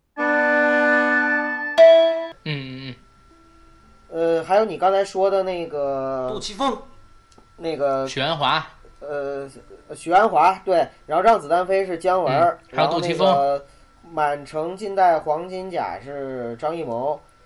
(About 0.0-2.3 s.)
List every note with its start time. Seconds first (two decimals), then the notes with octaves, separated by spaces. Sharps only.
0.18 B3 D4 A5
1.78 E4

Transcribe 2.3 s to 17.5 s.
嗯嗯嗯。呃，还有你刚才说的那个杜琪峰，那个嗯，许鞍华，呃许鞍华对，然后让子弹飞是姜文，嗯还有然后那杜琪峰个满城尽带黄金甲是张艺谋，